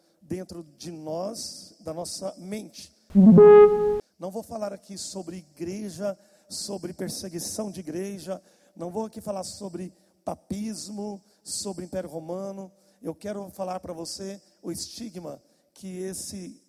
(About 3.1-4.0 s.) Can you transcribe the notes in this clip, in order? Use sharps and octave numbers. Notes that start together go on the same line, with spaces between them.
G3
F#3
A3
F3
G#4